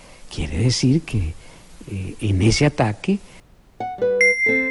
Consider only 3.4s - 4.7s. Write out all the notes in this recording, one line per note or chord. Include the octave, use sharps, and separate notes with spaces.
F#5
G3 B4
C7
C4 A4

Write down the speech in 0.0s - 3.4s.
quiere decir que eh, en ese ataque